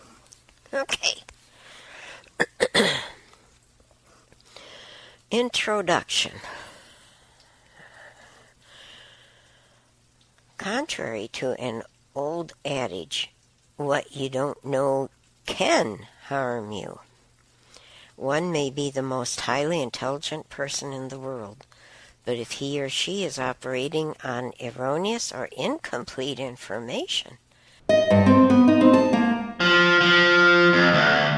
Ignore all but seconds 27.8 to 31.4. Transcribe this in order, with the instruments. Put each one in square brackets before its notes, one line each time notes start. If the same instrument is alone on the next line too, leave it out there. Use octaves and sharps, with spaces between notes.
[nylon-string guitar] D#5
G2
C4
B3
D#4
C4
A5
A#3
[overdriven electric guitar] F3
F3
F2
D2